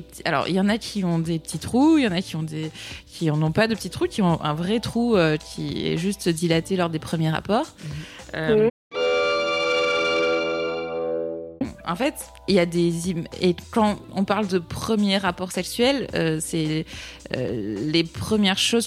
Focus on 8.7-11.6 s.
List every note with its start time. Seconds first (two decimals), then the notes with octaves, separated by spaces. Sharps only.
8.94 E2 D6 F6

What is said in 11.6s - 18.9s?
Mhm. En fait, il y a des im- et quand on parle de premiers rapports sexuels, euh, c'est euh, les premières choses